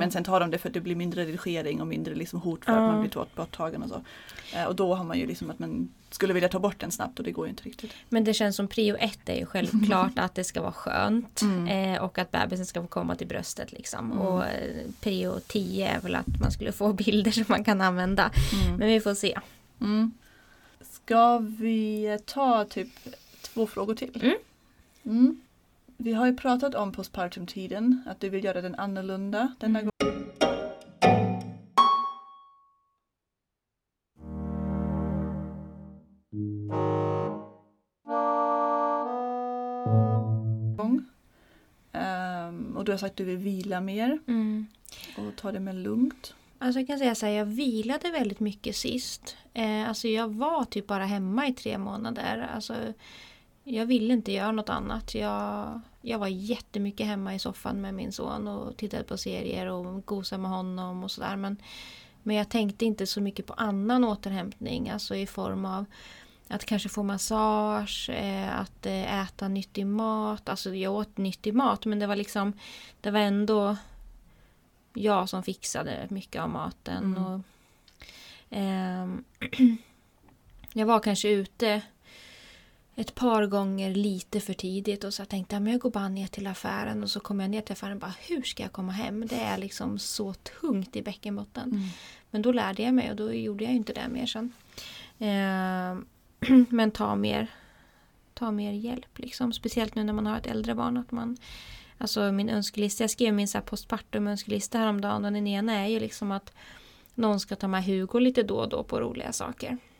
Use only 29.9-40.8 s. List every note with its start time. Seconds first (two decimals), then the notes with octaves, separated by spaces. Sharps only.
30.01 C#4 G#4
30.41 D#4 G4 A#4 C#5
31.02 A1 F#2 G3 A3 B3 A5
31.78 C#6
34.20 D#2 G3
36.33 G#2
36.70 D#3 F#3 G#3
38.08 A#3 D4
39.02 B3
39.86 A2